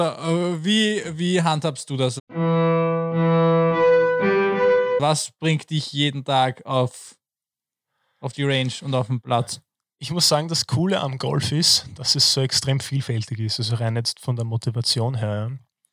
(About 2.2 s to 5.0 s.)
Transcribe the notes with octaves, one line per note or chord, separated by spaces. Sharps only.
E3
E3
B4
G3
B4